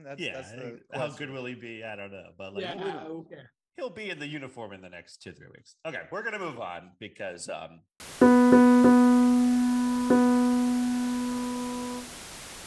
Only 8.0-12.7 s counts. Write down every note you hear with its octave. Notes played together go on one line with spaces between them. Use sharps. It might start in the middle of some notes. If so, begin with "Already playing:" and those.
B3
B3
B3
B3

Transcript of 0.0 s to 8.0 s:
That's, Yeah. that's the how question. good will he be? I don't know. But like yeah. Okay. He'll be in the uniform in the next two, three weeks. Okay, we're gonna move on because um